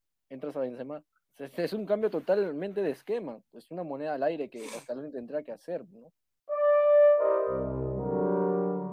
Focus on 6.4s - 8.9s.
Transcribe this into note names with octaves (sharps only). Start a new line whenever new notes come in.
D5
E4 G4 A#4 C5 D#5
C2
D3 F#3 G3 A#4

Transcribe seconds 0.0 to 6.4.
entras a Benzema, es, un cambio totalmente de esquema, es una moneda al aire que Scaloni tendrá que hacer, ¿no?